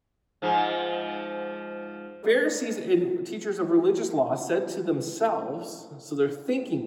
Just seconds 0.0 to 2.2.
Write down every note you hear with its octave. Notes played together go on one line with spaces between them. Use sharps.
G#2 F3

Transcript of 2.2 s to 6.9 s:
Pharisees and teachers of religious law said to themselves, so they're thinking